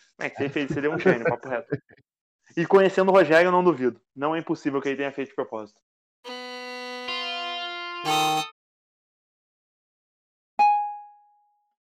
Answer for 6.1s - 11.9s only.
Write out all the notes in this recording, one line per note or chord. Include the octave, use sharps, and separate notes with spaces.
B3
F4
D#3 A4 D#6
G#5